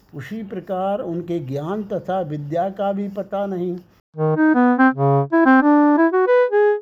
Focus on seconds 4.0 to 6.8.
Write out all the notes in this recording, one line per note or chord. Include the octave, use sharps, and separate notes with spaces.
D#3
D#4
B3
C4
C#3
E4
C4
D4
E4
F#4
B4
G#4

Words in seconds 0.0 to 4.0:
उसी प्रकार उनके ज्ञान तथा विद्या का भी पता नहीं।